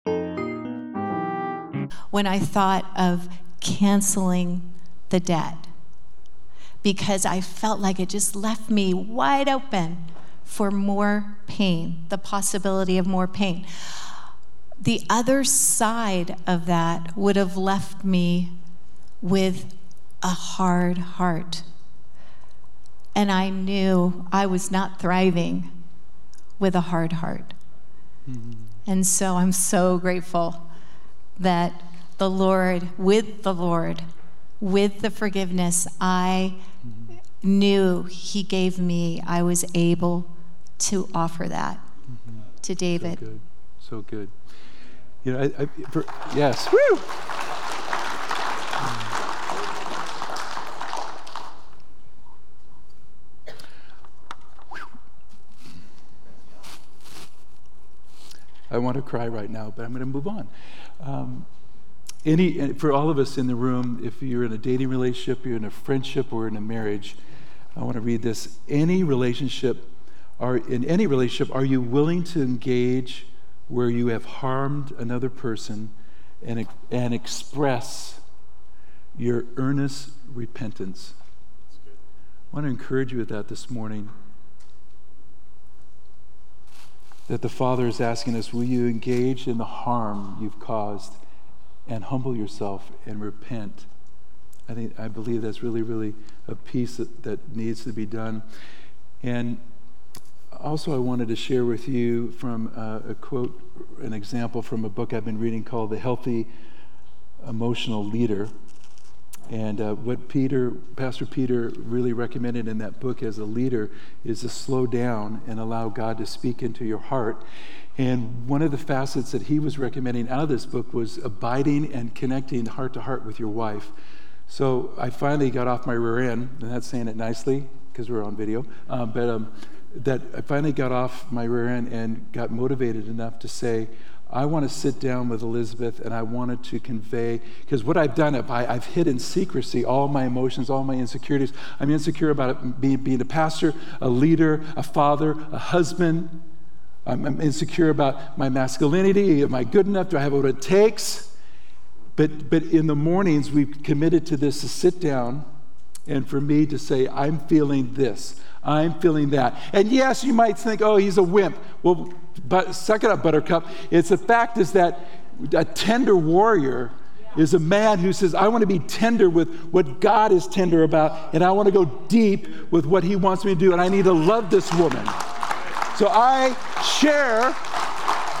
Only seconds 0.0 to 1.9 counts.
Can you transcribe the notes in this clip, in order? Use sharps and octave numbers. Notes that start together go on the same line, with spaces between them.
F2 D#4 A4
A#2 G4 D#6 C7
B3
G#2 G4
B1 E3
C#3 G3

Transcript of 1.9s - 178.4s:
when I thought of canceling the debt because I felt like it just left me wide open for more pain, the possibility of more pain. The other side of that would have left me with a hard heart. And I knew I was not thriving with a hard heart. Mm-hmm. And so I'm so grateful that the Lord, with the Lord, with the forgiveness I mm-hmm. knew He gave me, I was able to offer that mm-hmm. to David. So good. So good. You know, I, I, for, yes. Woo! I want to cry right now, but I'm going to move on. Um, any, eh, for all of us in the room, if you're in a dating relationship, you're in a friendship, or in a marriage, I want to read this. Any relationship, are in any relationship, are you willing to engage where you have harmed another person and, and express your earnest repentance? I want to encourage you with that this morning. that the Father is asking us will you engage in the harm you've caused and humble yourself and repent? I think I believe that's really, really a piece that, that needs to be done. And also, I wanted to share with you from uh, a quote, an example from a book I've been reading called The Healthy Emotional Leader. And uh, what Peter, Pastor Peter, really recommended in that book as a leader is to slow down and allow God to speak into your heart. And one of the facets that he was recommending out of this book was abiding and connecting heart to heart with your wife. So I finally got off my rear end, and that's saying it nicely because we're on video. Um, but um, that I finally got off my rear end and got motivated enough to say, I want to sit down with Elizabeth and I wanted to convey, because what I've done, I, have hid in secrecy all my emotions, all my insecurities. I'm insecure about being, being a pastor, a leader, a father, a husband. I'm, I'm insecure about my masculinity. Am I good enough? Do I have what it takes? But, but in the mornings, we've committed to this to sit down and for me to say, I'm feeling this. I'm feeling that. And yes, you might think, oh, he's a wimp. Well, but suck it up, Buttercup. It's the fact is that a tender warrior is a man who says, I want to be tender with what God is tender about, and I want to go deep with what he wants me to do, and I need to love this woman. So I share.